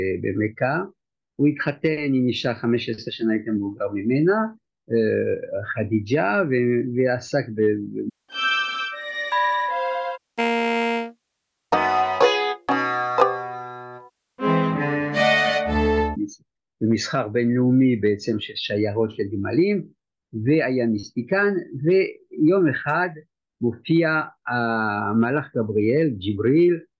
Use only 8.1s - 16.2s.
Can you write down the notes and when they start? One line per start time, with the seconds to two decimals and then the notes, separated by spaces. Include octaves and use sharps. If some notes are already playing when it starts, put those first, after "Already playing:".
8.33 D6 E6 G6
8.96 D5 A#6
9.32 B5 G#6
9.71 C5 F5
10.39 A#3
11.72 F#2 A#3 B3 D#4 F#5
12.20 B3 F4 G#4 B4 C#5
12.69 B2 C#4 D#4
13.18 G4 B4 C5
14.40 E3 G#3 C4
14.75 D3
15.14 A3 D5 D#5 F#5
15.69 D2 A4